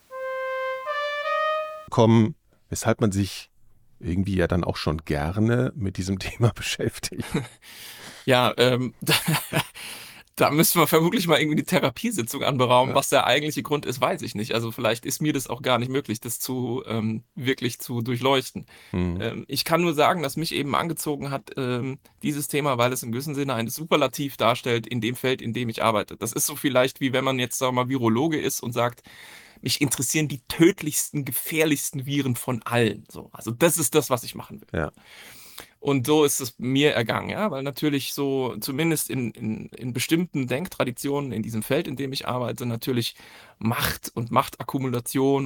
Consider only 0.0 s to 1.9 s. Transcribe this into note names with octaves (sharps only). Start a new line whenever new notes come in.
C5
D5
D#5